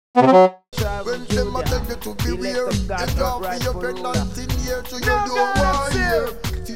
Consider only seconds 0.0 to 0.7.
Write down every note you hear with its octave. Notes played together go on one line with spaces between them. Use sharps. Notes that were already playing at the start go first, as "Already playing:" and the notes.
B3
C3
C4
F#3